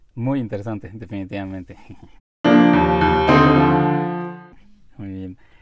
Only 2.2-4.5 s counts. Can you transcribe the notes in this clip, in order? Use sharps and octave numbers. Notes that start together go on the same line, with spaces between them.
F3 A#3 D4
D#2
D#2
D3 C4 D#4
F3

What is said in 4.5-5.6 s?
muy bien.